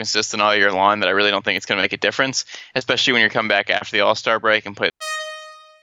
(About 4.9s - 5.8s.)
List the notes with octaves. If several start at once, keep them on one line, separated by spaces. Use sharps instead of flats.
D#5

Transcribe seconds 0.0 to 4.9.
consistent all year long that I really don't think it's going to make a difference, especially when you come back after the All Star break and play